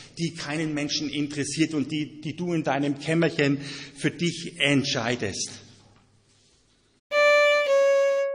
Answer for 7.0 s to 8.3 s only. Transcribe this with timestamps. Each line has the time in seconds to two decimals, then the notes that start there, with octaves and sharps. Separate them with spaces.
7.12 D5
7.69 C#5